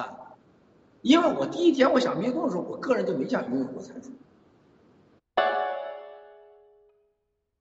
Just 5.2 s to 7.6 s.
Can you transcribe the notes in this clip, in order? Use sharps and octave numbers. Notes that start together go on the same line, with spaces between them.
G#4 C#5 D5 E5 F#5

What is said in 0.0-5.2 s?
啊，因为我第一天我想灭共的时候，我个人就没想拥有国产主义。